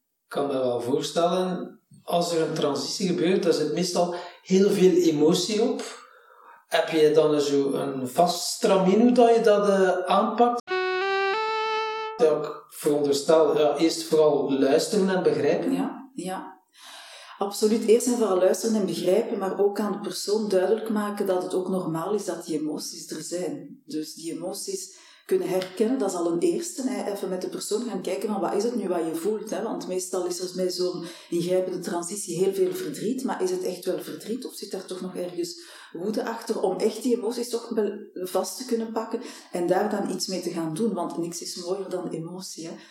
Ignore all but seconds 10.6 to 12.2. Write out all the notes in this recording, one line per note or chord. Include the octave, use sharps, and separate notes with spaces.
F#4
G4
A4